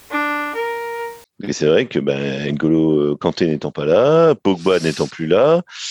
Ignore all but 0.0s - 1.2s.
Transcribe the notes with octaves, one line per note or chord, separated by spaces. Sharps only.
D4
A#4